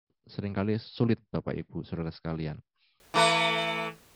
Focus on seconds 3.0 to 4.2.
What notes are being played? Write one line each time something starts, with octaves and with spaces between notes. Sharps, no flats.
E3 A3 B4